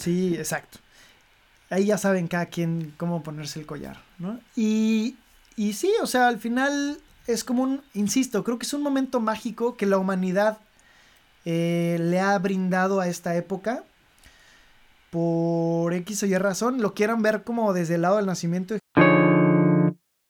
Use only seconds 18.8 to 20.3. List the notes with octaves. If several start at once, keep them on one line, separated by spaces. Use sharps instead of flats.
D3 F3 D#4 G#4 C#5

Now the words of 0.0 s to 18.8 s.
Sí, exacto. Ahí ya saben cada quien cómo ponerse el collar, ¿no? Y, y sí, o sea, al final es como un, insisto, creo que es un momento mágico que la humanidad eh, le ha brindado a esta época. Por X o Y razón, lo quieran ver como desde el lado del nacimiento de